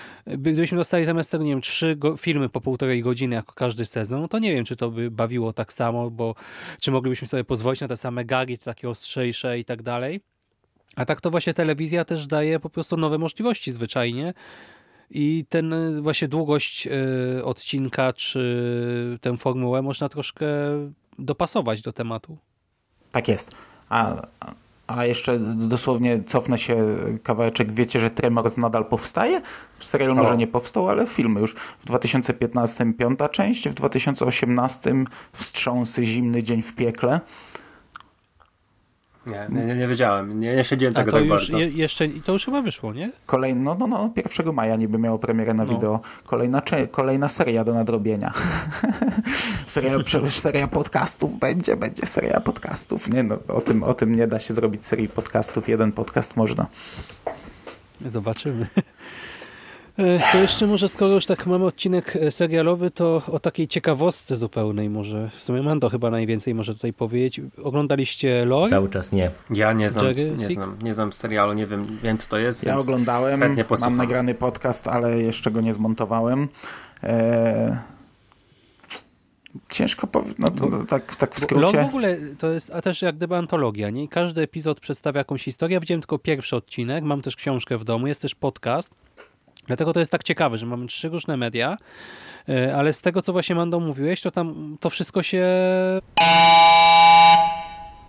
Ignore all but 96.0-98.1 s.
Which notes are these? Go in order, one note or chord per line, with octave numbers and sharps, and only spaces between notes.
E5 G#5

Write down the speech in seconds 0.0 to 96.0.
gdybyśmy dostali zamiast tego, nie wiem, trzy filmy po półtorej godziny jako każdy sezon, to nie wiem, czy to by bawiło tak samo, bo czy moglibyśmy sobie pozwolić na te same gagi, te takie ostrzejsze i tak dalej. A tak to właśnie telewizja też daje po prostu nowe możliwości zwyczajnie I ten y, właśnie długość y, odcinka, czy tę formułę można troszkę dopasować do tematu. Tak jest. A, a jeszcze dosłownie cofnę się kawałeczek. Wiecie, że Tremors nadal powstaje? Serial może nie powstał, ale filmy już. W 2015 piąta część, w 2018 Wstrząsy Zimny Dzień w piekle. Nie, nie, nie wiedziałem. Nie, nie śledziłem tego to tak już bardzo. je, jeszcze, to już chyba wyszło, nie? Kolej, no, no, no, 1 maja niby miało premierę na No. wideo. Kolejna, cze- kolejna seria do nadrobienia. seria, seria podcastów będzie, będzie seria podcastów. Nie no, o tym, o tym nie da się zrobić serii podcastów. Jeden podcast można. Zobaczymy. E, To jeszcze może, skoro już tak mamy odcinek e, serialowy, to o takiej ciekawostce zupełnej może. W sumie Mando chyba najwięcej może tutaj powiedzieć. Oglądaliście LOL? Cały czas nie. Ja nie znam, Jerry nie znam, nie znam serialu, nie wiem, wiem co to jest, Ja więc oglądałem, chętnie mam nagrany podcast, ale jeszcze go nie zmontowałem. Eee, ciężko powiedzieć, no to, tak, tak w Bo LOL w skrócie. ogóle to jest a też jak gdyby antologia, nie? I Każdy epizod przedstawia jakąś historię. Ja widziałem tylko pierwszy odcinek, mam też książkę w domu, jest też podcast. Dlatego to jest tak ciekawe, że mamy trzy różne media, e, ale z tego, co właśnie Mando mówiłeś, to tam to wszystko się